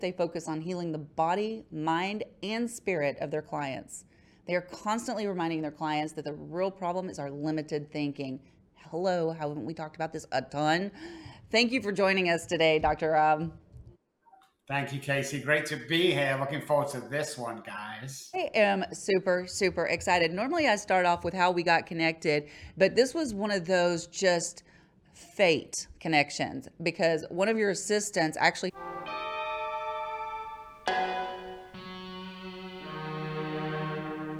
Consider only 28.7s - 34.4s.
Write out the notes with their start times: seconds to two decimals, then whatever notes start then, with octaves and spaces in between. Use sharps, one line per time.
28.74 D#2 F3 G4
29.08 A4 D#5 D6
30.88 F#3 B4
31.74 F#3
32.82 D#3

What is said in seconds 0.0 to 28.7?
they focus on healing the body, mind, and spirit of their clients. They are constantly reminding their clients that the real problem is our limited thinking. Hello, haven't we talked about this a ton? Thank you for joining us today, Dr. Robb. Thank you, Casey. Great to be here. Looking forward to this one, guys. I am super, super excited. Normally, I start off with how we got connected, but this was one of those just fate connections because one of your assistants actually